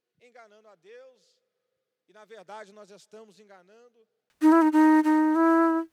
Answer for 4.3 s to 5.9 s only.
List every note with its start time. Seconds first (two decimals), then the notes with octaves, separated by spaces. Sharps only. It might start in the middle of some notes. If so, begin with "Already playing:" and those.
4.42 D#4
4.52 E4
4.62 D#4
4.73 D#4
5.04 D#4
5.35 E4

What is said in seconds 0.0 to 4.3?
enganando a Deus e, na verdade, nós estamos enganando